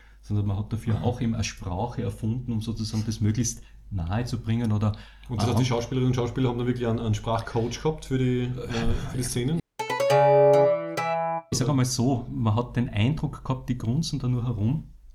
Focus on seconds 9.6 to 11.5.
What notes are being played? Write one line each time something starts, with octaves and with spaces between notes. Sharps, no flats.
A4
B4
C#5
C#3 D5
E3
E3 E5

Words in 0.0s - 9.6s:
sondern man hat dafür mhm. auch eben eine Sprache erfunden, um sozusagen das möglichst nahe zu bringen oder und das heißt, die Schauspielerinnen und Schauspieler haben da wirklich einen, einen Sprachcoach gehabt für die, äh, für die Szenen?